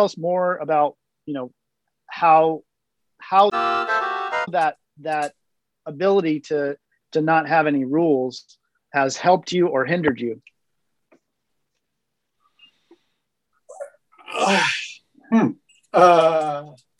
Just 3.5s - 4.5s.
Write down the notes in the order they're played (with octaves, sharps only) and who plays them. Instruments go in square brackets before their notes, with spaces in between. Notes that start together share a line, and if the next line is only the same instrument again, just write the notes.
[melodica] A#3 F4 G4 E6
A4 C5 E5
F#4 G4
B4 D#5 F5 A#5